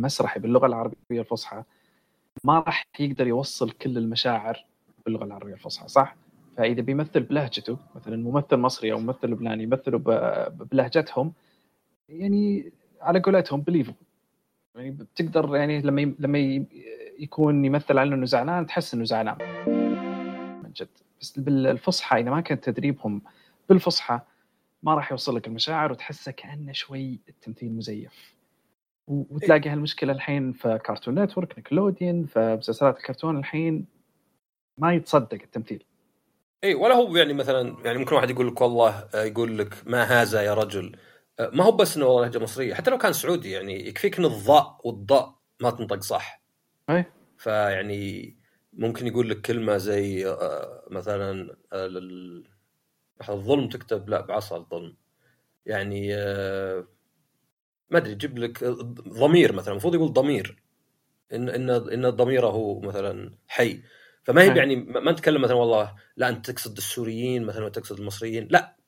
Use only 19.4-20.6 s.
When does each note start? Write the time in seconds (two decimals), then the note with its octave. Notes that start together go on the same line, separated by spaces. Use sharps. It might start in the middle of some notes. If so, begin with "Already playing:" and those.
Already playing: F3 A#4 D5
19.67 G3 A#3 C4 D4 F4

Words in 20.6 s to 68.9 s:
من جد. بس بالفصحى إذا ما كان تدريبهم بالفصحى ما راح يوصل لك المشاعر وتحسه كأنه شوي التمثيل مزيف. وتلاقي هالمشكلة الحين في كارتون نتورك نيكلوديان في مسلسلات الكرتون الحين ما يتصدق التمثيل. اي ولا هو يعني مثلا يعني ممكن واحد يقول لك والله يقول لك ما هذا يا رجل. ما هو بس إنه والله لهجة مصرية حتى لو كان سعودي يعني يكفيك إن الضاد والظاء ما تنطق صح. اي فيعني ممكن يقول لك كلمة زي مثلا الظلم تكتب لا بعصا الظلم. يعني ما أدري يجيب لك ضمير مثلا المفروض يقول ضمير. إن إن إن ضميره مثلا حي. فما هي يعني ما نتكلم مثلا والله لا أنت تقصد السوريين مثلا وتقصد المصريين. لا